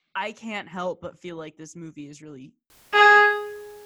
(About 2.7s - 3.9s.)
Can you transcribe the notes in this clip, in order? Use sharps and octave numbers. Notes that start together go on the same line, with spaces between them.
G#4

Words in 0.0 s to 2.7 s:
I can't help but feel like this movie is really